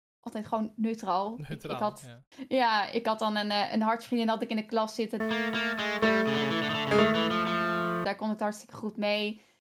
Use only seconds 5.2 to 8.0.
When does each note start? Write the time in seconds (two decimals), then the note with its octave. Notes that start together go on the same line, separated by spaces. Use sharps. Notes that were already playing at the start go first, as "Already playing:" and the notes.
Already playing: A3
5.31 A#3
5.54 A#3
5.79 G#3
6.02 G3 A3
6.27 C#3
6.34 D3
6.42 C#3
6.51 E3
6.63 D3
6.70 D#3
6.74 D3
6.87 C#3
6.91 G#3
6.99 D#3 A3
7.15 E3
7.31 F3
7.47 F3